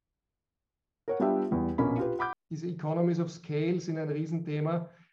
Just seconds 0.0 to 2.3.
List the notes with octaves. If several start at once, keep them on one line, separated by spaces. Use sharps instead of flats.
A#4 C#5 F#5
G3 B3 D4 F4 G4 E5
E2 G3
A#1 B2 A#3 C#4 B5
F4 G4 B4
F#5 B5 D6 G6